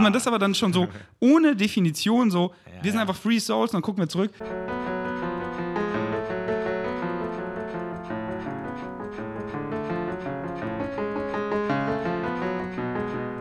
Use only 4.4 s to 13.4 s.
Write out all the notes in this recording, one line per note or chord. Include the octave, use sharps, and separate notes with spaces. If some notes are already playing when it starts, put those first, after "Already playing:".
Already playing: F#3 A3
F#3
B3
F#3
B3
F3
B3
F3
G#3
A2
A3
F#3
A3
F#3
B3
F3
A3
F#3
A3
F3
F3
A2
F#3
C#3
B3
F#3
G#3
A2
G#3
D3
A3
F3
F#3
C#3
F3
A2
C#4
G#3
C#4
G#3
G#3
C#3
A3
F3
B3
F#3
F#3
B2
G#3
B2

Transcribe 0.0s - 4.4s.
wenn man das aber dann schon so ohne Definition so, wir sind ja. einfach Free Souls, dann gucken wir zurück.